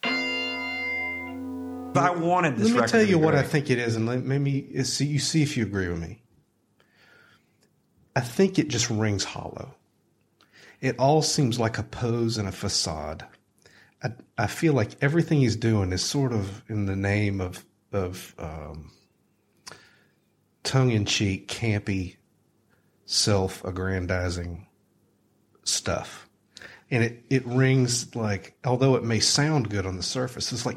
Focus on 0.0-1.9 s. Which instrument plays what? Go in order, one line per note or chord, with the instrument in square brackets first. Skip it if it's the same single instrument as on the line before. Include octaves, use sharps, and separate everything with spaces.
[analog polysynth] F2 B3 [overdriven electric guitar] F5